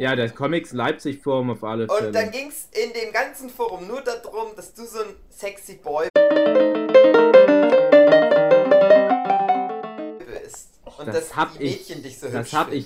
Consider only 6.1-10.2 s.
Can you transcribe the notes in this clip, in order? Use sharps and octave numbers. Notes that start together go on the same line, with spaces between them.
D#4 D5
D#4
D5
A3
D#4 C5
A3
A3
C5
D#4
A3 A#4
G3 C5
D4
A#3
C5
D#3
D4 D5
D#3 D#5
A#3
D#3 D5
G3 C5
C4
D5
G3
D#5
C4
C4 F#5
G3 G5
G3
F#5
C4
A3
A3
D#4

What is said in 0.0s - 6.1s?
ja, das Comics Leipzig Forum auf alle Fälle. Und dann ging's in dem ganzen Forum nur darum, dass du so ein sexy Boy